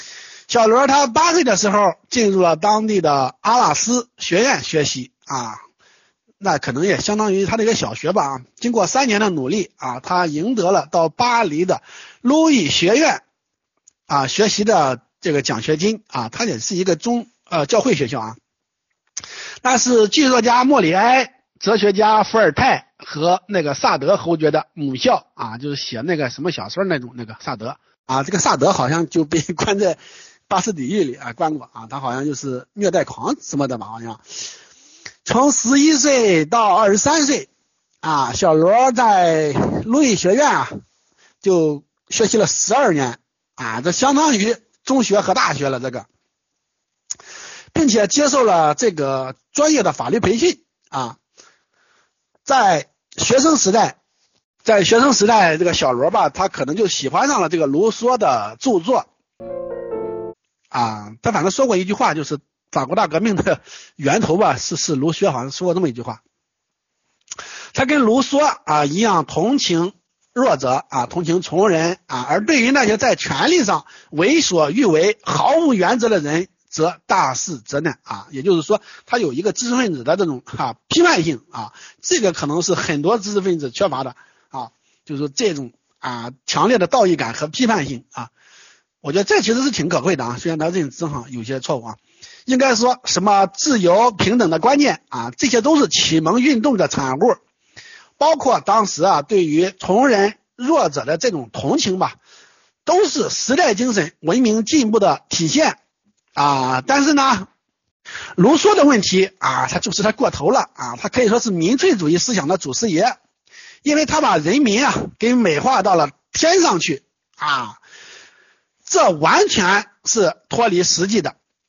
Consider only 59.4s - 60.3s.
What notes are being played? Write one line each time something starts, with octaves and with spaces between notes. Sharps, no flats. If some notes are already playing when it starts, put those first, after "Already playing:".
Already playing: A#2 F3 C#5
C5
A#4
A2 F3 A4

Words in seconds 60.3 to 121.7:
啊。他反正说过一句话，就是法国大革命的源头吧， 是是卢梭，好像说过这么一句话。他跟卢梭啊一样，同情弱者啊，同情穷人啊，而对于那些在权力上为所欲为、毫无原则的人。则大事则难啊，也就是说，他有一个知识分子的这种哈批判性啊，这个可能是很多知识分子缺乏的啊，就是这种啊强烈的道义感和批判性啊，我觉得这其实是挺可贵的啊，虽然他认知上有些错误啊，应该说什么自由平等的观念啊，这些都是启蒙运动的产物，包括当时啊对于穷人弱者的这种同情吧，都是时代精神文明进步的体现。啊，但是呢，卢梭的问题啊，他就是他过头了啊，他可以说是民粹主义思想的祖师爷，因为他把人民啊给美化到了天上去啊，这完全是脱离实际的